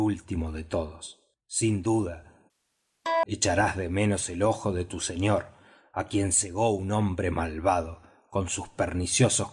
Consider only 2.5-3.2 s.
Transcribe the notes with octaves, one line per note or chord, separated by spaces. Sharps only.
E4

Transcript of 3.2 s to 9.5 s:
echarás de menos el ojo de tu señor á quien cegó un hombre malvado con sus perniciosos